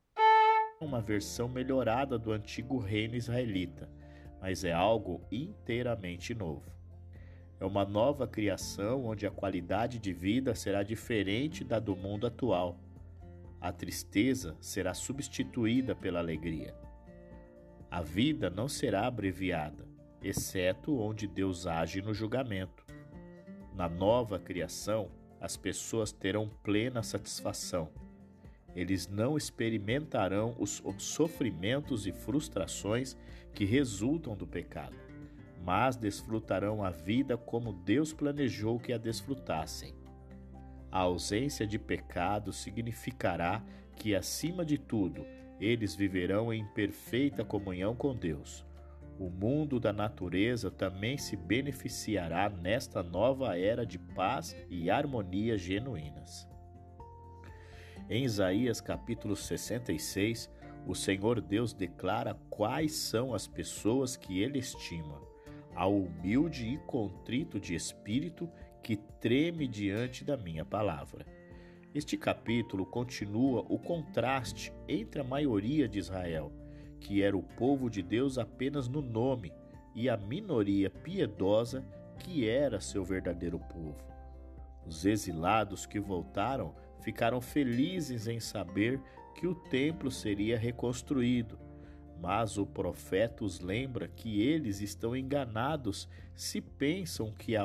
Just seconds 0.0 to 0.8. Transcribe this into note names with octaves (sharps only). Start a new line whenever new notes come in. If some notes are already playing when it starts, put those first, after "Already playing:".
A4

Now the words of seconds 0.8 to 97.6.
uma versão melhorada do antigo reino israelita, mas é algo inteiramente novo. É uma nova criação onde a qualidade de vida será diferente da do mundo atual. A tristeza será substituída pela alegria. A vida não será abreviada, exceto onde Deus age no julgamento. Na nova criação, as pessoas terão plena satisfação. Eles não experimentarão os sofrimentos e frustrações que resultam do pecado, mas desfrutarão a vida como Deus planejou que a desfrutassem. A ausência de pecado significará que, acima de tudo, eles viverão em perfeita comunhão com Deus. O mundo da natureza também se beneficiará nesta nova era de paz e harmonia genuínas. Em Isaías capítulo 66, o Senhor Deus declara quais são as pessoas que ele estima: ao humilde e contrito de espírito que treme diante da minha palavra. Este capítulo continua o contraste entre a maioria de Israel, que era o povo de Deus apenas no nome, e a minoria piedosa, que era seu verdadeiro povo. Os exilados que voltaram ficaram felizes em saber que o templo seria reconstruído, mas o profeta os lembra que eles estão enganados se pensam que a